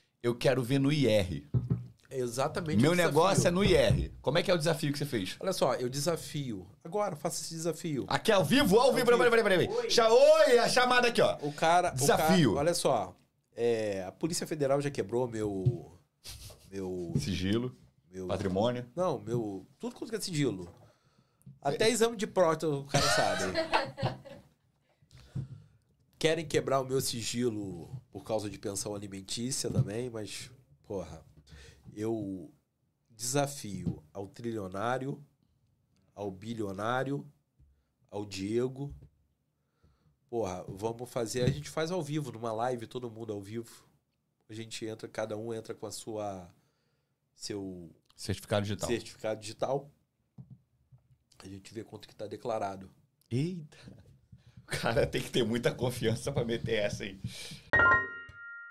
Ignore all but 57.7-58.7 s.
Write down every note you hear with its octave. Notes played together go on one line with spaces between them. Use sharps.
A#6
F6
C6
A#6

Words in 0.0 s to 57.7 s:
Eu quero ver no IR. É exatamente Meu o desafio. negócio é no IR. Como é que é o desafio que você fez? Olha só, eu desafio. Agora, faça esse desafio. Aqui ao vivo, ao vivo. Peraí, peraí, peraí. Oi. Cha- Oi, a chamada aqui, ó. O cara. o Desafio. cara- olha só. é, a Polícia Federal já quebrou meu. Meu. Sigilo, meu patrimônio. Não, meu. Tudo quanto é sigilo. Até exame de próstata o cara sabe. Querem quebrar o meu sigilo por causa de pensão alimentícia também, mas, porra, eu desafio ao trilionário, ao bilionário, ao Diego. Porra, vamos fazer. A gente faz ao vivo, numa live, todo mundo ao vivo. A gente entra, cada um entra com a sua. Seu Certificado digital. certificado digital. A gente vê quanto que tá declarado. Eita. O cara tem que ter muita confiança pra meter essa aí.